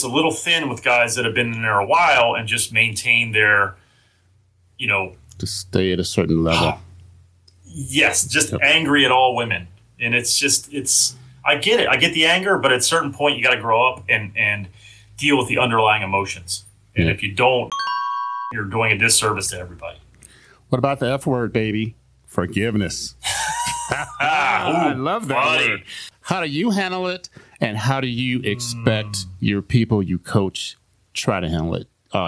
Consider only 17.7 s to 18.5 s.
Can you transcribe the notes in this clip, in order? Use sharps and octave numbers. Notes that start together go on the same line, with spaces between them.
C#6
G6
B5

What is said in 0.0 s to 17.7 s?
a little thin with guys that have been in there a while and just maintain their, you know, to stay at a certain level. Yes, just Yep. angry at all women, and it's just it's. I get it. I get the anger, but at a certain point, you got to grow up and and deal with the underlying emotions. And Yeah. if you don't,